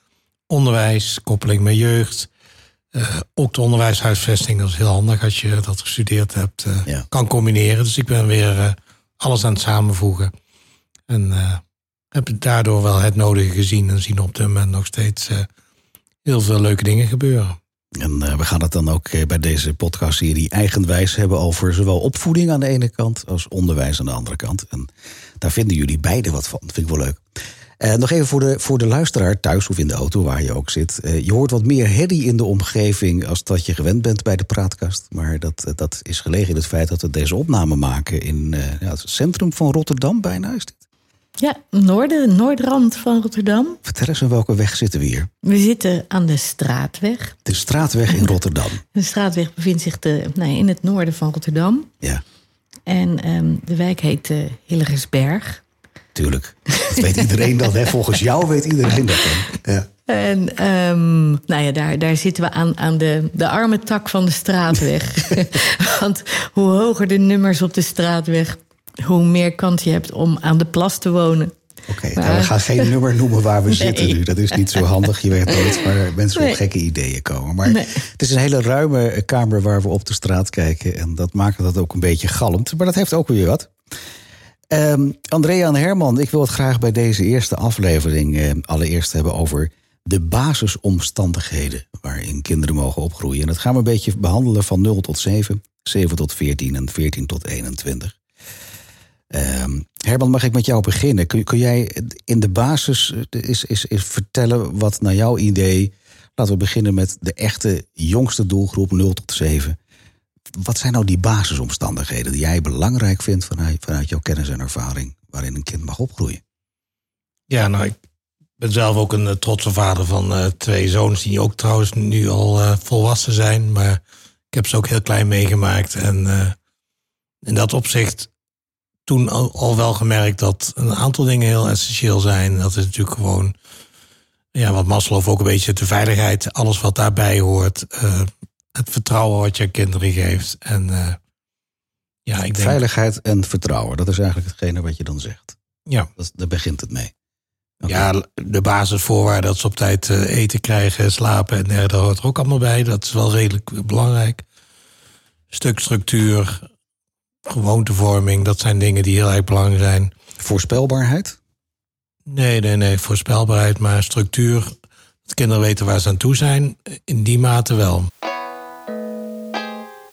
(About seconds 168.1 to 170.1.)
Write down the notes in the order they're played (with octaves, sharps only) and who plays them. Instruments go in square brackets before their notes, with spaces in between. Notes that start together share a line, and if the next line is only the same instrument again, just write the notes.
[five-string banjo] E3 B3 C#5
[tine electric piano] A3 B4 D#5
[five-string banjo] G4 G#4 C5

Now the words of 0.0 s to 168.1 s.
onderwijs, koppeling met jeugd, eh, ook de onderwijshuisvesting, dat is heel handig als je dat gestudeerd hebt, eh, Ja. kan combineren. Dus ik ben weer eh, alles aan het samenvoegen. En heb daardoor wel het nodige gezien en zien op dit moment nog steeds heel veel leuke dingen gebeuren. En we gaan het dan ook bij deze podcastserie eigenwijs hebben over zowel opvoeding aan de ene kant als onderwijs aan de andere kant. En daar vinden jullie beide wat van. Dat vind ik wel leuk. Eh, nog even voor de, voor de luisteraar thuis of in de auto waar je ook zit. Eh, je hoort wat meer herrie in de omgeving als dat je gewend bent bij de praatkast. Maar dat, eh, dat is gelegen in het feit dat we deze opname maken in het centrum van Rotterdam bijna is dit. Ja, noorden, noordrand van Rotterdam. Vertel eens, aan welke weg zitten we hier? We zitten aan de straatweg. De straatweg in Rotterdam. De straatweg bevindt zich de, nou, in het noorden van Rotterdam. Ja, En ehm, de wijk heet Hillegersberg. Tuurlijk. Dat weet iedereen dan. Hè? Volgens jou weet iedereen dat dan. Ja. En ehm, nou ja, daar, daar zitten we aan, aan de, de arme tak van de straatweg. Want hoe hoger de nummers op de straatweg, hoe meer kans je hebt om aan de plas te wonen. Oké, Maar- nou, we gaan geen nummer noemen waar we zitten nu. Dat is niet zo handig. Je weet nooit waar mensen Nee. op gekke ideeën komen. Maar Nee. het is een hele ruime kamer waar we op de straat kijken. En dat maakt dat ook een beetje galmt. Maar dat heeft ook weer wat. Ehm, Andrea en Herman, ik wil het graag bij deze eerste aflevering eh, allereerst hebben over de basisomstandigheden waarin kinderen mogen opgroeien. En dat gaan we een beetje behandelen van 0 tot 7, 7 tot 14 en 14 tot 21. Ehm, Herman, mag ik met jou beginnen? Kun, kun jij in de basis eh, is, is, is vertellen wat naar jouw idee... Laten we beginnen met de echte jongste doelgroep 0 tot 7. Wat zijn nou die basisomstandigheden die jij belangrijk vindt vanuit, vanuit jouw kennis en ervaring... waarin een kind mag opgroeien? Ja, nou, ik ben zelf ook een uh, trotse vader van uh, twee zoons... die ook trouwens nu al uh, volwassen zijn. Maar ik heb ze ook heel klein meegemaakt. En in dat opzicht toen al, al, wel gemerkt dat een aantal dingen heel essentieel zijn. Dat is natuurlijk gewoon, ja, wat Maslow ook een beetje de veiligheid, alles wat daarbij hoort. Het vertrouwen wat je kinderen geeft. En uh, ja, ik denk. Veiligheid en vertrouwen, dat is eigenlijk hetgene wat je dan zegt. Ja. Dat, daar begint het mee. Okay. Ja, de basisvoorwaarden dat ze op tijd uh, eten krijgen, slapen en daar hoort er ook allemaal bij. Dat is wel redelijk belangrijk. Stuk structuur, gewoontevorming, dat zijn dingen die heel erg belangrijk zijn. Voorspelbaarheid? Nee, nee, nee, voorspelbaarheid, maar structuur. Dat kinderen weten waar ze aan toe zijn, in die mate wel.